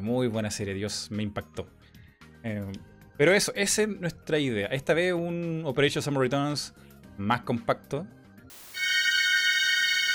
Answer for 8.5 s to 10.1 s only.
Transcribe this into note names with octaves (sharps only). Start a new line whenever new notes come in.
F#6 G6 A#6 C#7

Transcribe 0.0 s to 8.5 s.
Muy buena serie, Dios, me impactó. Eh, pero eso, esa es nuestra idea. Esta vez un Operation Summer Returns más compacto,